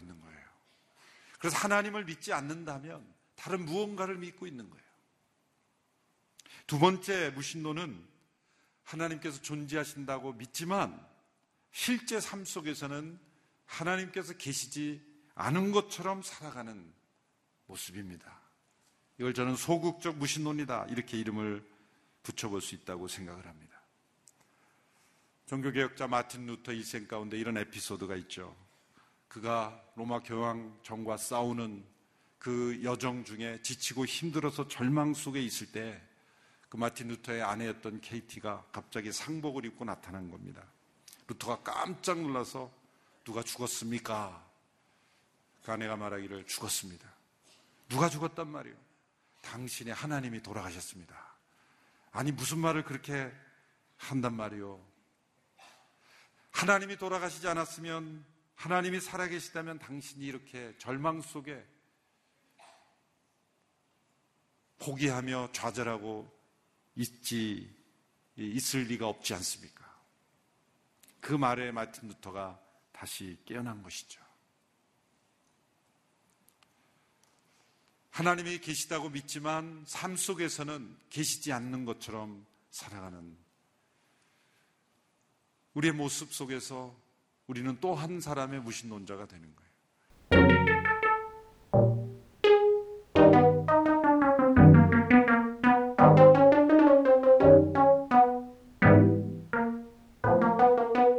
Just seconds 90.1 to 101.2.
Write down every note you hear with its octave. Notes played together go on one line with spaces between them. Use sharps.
F2 C#3 F#3 A#4
A#4
A4
A4
A4
A#2 G3
G#4
G2 D#3 G3 D#4
B3
D#4
D#4
D4
C#4
C4
F#2 D#3 G3 B3
A#3
A#3
B3
A#3
B3
G#2 D#3 G3 B3
C4
C#4
D4
D#4
D4
C#4
C4
C4
F#2 D#3 G3 C#4
C#4
B3
G#2 E3 G3 B3
A#3
A2 F3 B3
A#3
B3
A#3
B3